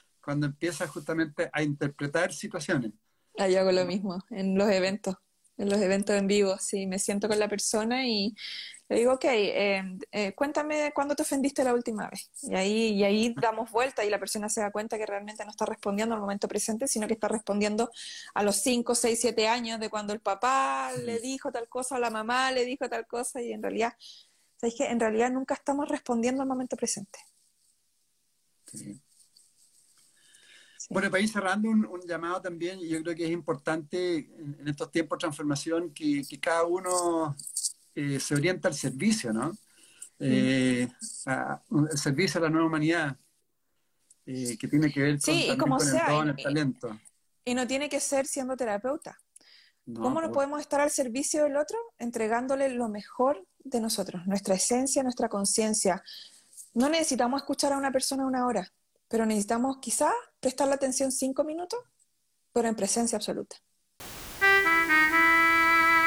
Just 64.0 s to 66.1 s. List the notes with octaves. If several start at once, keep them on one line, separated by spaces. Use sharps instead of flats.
G4
E4
D#4
E4